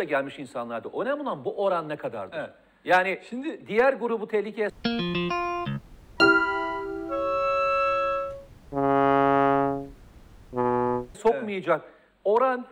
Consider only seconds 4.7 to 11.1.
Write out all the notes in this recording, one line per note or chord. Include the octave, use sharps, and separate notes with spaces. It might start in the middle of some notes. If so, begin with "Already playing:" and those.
A#3
F3
F3
F4
C#2
E4 G4 B5 F6
C#5 E6
C#3
B2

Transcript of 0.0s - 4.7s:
da gelmiş insanlar da. Önemli olan bu oran ne kadardır? Evet. Yani Şimdi- diğer grubu tehlikeye